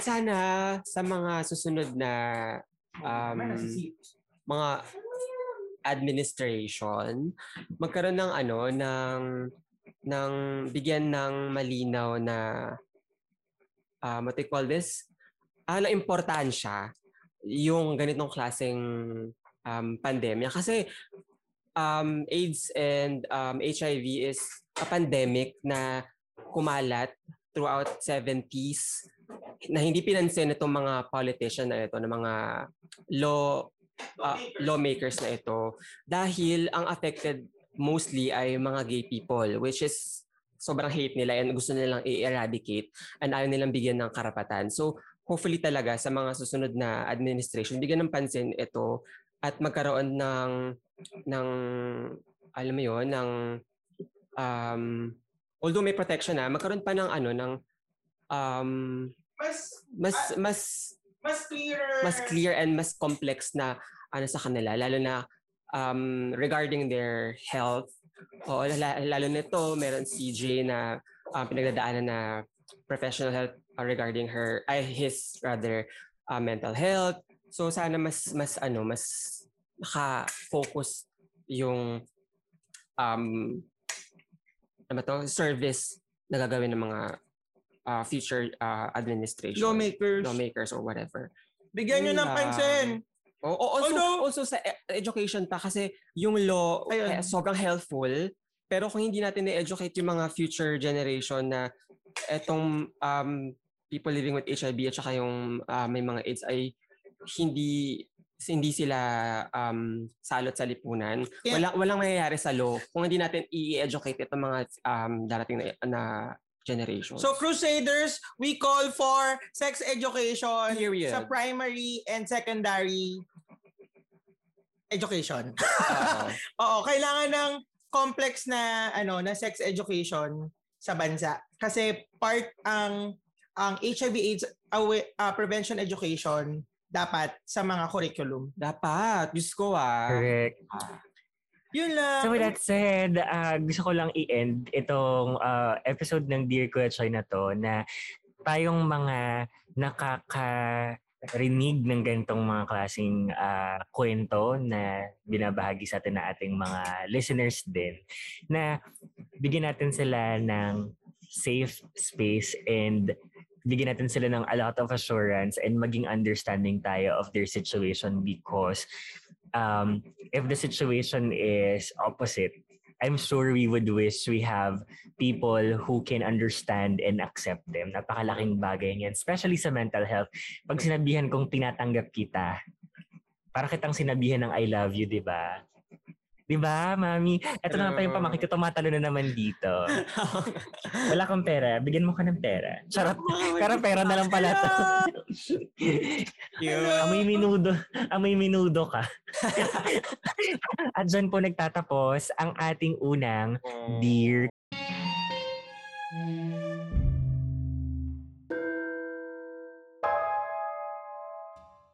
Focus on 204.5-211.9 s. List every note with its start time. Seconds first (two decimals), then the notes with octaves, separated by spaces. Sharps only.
204.72 C#4
204.89 F2
205.04 A#5
205.30 C5
205.64 G#5
206.10 E3
206.45 D5
206.92 D#2 C3
208.50 E4 B4 G6
210.03 D5 E5 G#5 C6 D#6 G#6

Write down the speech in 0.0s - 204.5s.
sana sa mga susunod na um, mga administration magkaroon ng ano ng ng bigyan ng malinaw na uh, what they call this ah na importansya yung ganitong klaseng um, pandemya kasi um, AIDS and um, HIV is a pandemic na kumalat throughout 70s na hindi pinansin itong mga politician na ito, ng mga law uh, lawmakers na ito dahil ang affected mostly ay mga gay people which is sobrang hate nila and gusto nilang i-eradicate and ayaw nilang bigyan ng karapatan. So hopefully talaga sa mga susunod na administration bigyan ng pansin ito at magkaroon ng ng alam mo yon ng um although may protection na magkaroon pa ng ano ng um Mas, mas mas mas clearer. mas clear and mas complex na ano sa kanila lalo na um, regarding their health o lalo, lalo nito meron si Jay na um, pinagdadaanan na professional health uh, regarding her ay his rather uh, mental health so sana mas mas ano mas naka-focus yung um ano to service na gagawin ng mga uh, future uh, administration Lawmakers. lawmakers or whatever. Bigyan nyo ng pansin. O, o- also, Although- also sa e- education pa kasi yung law Ayun. eh, sobrang helpful pero kung hindi natin na-educate yung mga future generation na etong um, people living with HIV at saka yung uh, may mga AIDS ay hindi hindi sila um, salot sa lipunan. Yeah. Walang, walang mangyayari sa law kung hindi natin i-educate itong mga um, darating na, na generation. So Crusaders, we call for sex education Period. sa primary and secondary education. Oo, kailangan ng complex na ano na sex education sa bansa kasi part ang ang HIV AIDS awa- ah, prevention education dapat sa mga curriculum. Dapat. Diyos ko ah. Correct. Yun lang. So with that said, uh, gusto ko lang i-end itong uh, episode ng Dear Kuya Choy na to na tayong mga nakakarinig ng ganitong mga klaseng uh, kwento na binabahagi sa atin na ating mga listeners din na bigyan natin sila ng safe space and bigyan natin sila ng a lot of assurance and maging understanding tayo of their situation because um, if the situation is opposite, I'm sure we would wish we have people who can understand and accept them. Napakalaking bagay niyan, especially sa mental health. Pag sinabihan kong tinatanggap kita, para kitang sinabihan ng I love you, di ba? Di ba, mami? Ito na nga pa yung pamakit ko, tumatalo na naman dito. Wala kang pera, bigyan mo ka ng pera. Charot. Pero pera na lang pala to. amoy minudo. Amoy minudo ka. At dyan po nagtatapos ang ating unang Dear